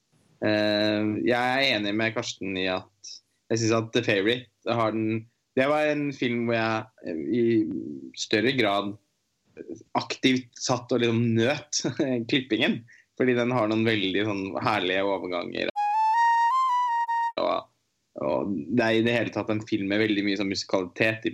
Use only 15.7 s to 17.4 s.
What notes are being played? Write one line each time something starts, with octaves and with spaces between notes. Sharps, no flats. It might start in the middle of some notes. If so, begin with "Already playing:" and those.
G#5
A5
A#5
C6
B5
A#5
A#5